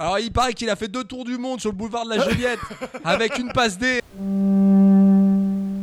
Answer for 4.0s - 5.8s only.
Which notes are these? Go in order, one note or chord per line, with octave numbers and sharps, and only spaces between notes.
G3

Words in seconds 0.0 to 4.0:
Alors il paraît qu'il a fait deux tours du monde sur le boulevard de la Juliette avec une passe D.